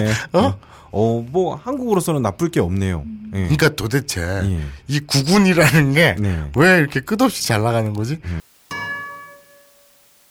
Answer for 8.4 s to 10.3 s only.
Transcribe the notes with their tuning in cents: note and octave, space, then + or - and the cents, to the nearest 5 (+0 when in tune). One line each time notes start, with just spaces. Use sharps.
C#5 +45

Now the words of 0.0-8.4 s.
예. 어? 어, 뭐 한국으로서는 나쁠 게 없네요. 예. 그러니까 도대체 예. 이 구군이라는 게왜 네. 이렇게 끝없이 잘 나가는 거지?